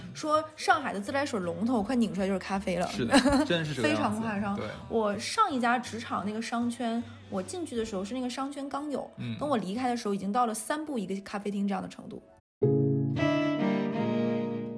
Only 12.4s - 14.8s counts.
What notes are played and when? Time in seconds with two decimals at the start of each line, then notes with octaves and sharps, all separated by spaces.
12.61 A2 C#3 G#4
13.16 D3 D4 E4 D#5
13.58 G3 A#3
13.92 A#2 G#3 A#3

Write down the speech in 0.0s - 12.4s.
说上海的自来水龙头快拧出来就是咖啡了。是的，真是非常夸张。对，我上一家职场那个商圈，我进去的时候是那个商圈刚有，等我离开的时候已经到了三步一个咖啡厅这样的程度。